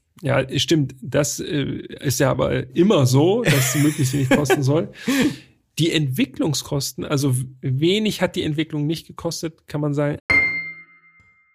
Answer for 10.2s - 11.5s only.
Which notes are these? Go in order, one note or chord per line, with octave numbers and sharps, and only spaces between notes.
C7